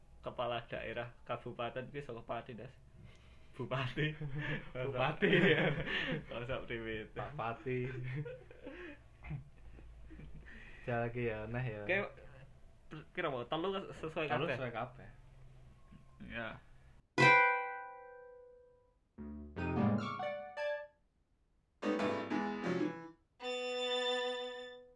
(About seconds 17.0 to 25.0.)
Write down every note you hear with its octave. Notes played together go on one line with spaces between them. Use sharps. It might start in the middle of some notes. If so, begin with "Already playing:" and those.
B4 C5 G5
D2
F2 C3 D#4 D#7
A2 C#3 G3 G#3 A#3 B3
C#6 D6 E6 F6
D5 F#5
D5 A5 G#6
G3 A3 B3 C#4 D#4
G#1 G2 A#3 E4 A4 B4
E2 E3 G#3
C3 F3 F#3 C#4
E3
B3 A6